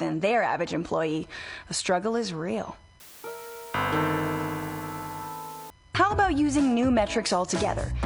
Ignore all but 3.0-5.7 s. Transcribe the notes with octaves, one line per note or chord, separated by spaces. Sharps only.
A#4 E5
G1 B3 C4 C5
D#3 A4 E5 G5